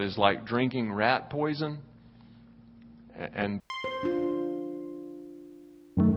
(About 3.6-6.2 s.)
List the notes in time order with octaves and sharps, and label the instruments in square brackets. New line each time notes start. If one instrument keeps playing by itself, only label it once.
[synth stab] C6
[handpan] C5
D4 F4
[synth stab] F#2 D#3 A3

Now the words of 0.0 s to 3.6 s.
is like drinking rat poison and